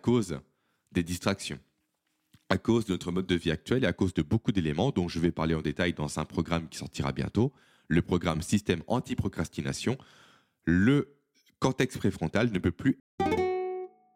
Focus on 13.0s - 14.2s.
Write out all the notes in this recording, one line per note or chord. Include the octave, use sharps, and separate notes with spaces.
G4
D#4
A4
F#4